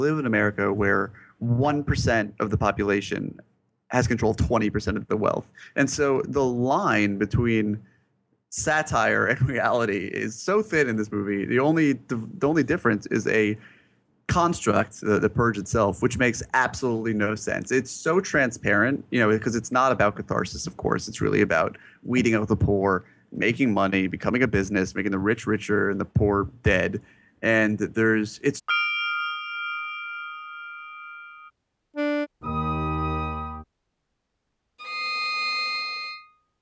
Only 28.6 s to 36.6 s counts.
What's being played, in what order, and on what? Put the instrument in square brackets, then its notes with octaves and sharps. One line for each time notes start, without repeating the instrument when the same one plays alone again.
[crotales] D#6 F6 D7
[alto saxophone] D4
[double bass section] D#2 [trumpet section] G4 B5 D#6
[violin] D#6 C7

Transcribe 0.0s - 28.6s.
live in America where one percent of the population has control twenty percent of the wealth, and so the line between satire and reality is so thin in this movie. The only the, the only difference is a construct, the, the purge itself, which makes absolutely no sense. It's so transparent, you know, because it's not about catharsis. Of course, it's really about weeding out the poor, making money, becoming a business, making the rich richer and the poor dead. And there's it's